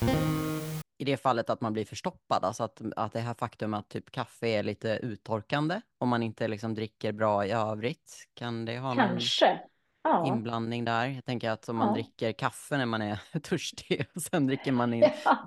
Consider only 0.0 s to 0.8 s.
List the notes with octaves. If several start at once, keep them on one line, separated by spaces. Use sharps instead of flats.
A#2
C4
D#3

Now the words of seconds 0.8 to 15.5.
i det fallet att man blir förstoppad, alltså att, att det här faktum att typ kaffe är lite uttorkande, om man inte liksom dricker bra i övrigt, kan det ha kanske. Ja. inblandning där? Jag tänker att om man ja. dricker kaffe när man är törstig, och sen dricker man, in, ja.